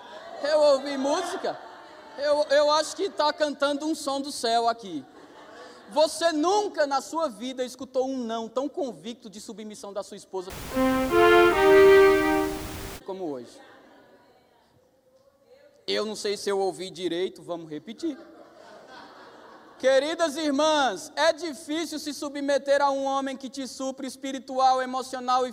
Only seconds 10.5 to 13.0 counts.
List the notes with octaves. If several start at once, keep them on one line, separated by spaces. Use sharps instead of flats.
C4
F4 A4
D#4 G4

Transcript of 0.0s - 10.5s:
Eu ouvi música. Eu, eu acho que está cantando um som do céu aqui. Você nunca na sua vida escutou um não tão convicto de submissão da sua esposa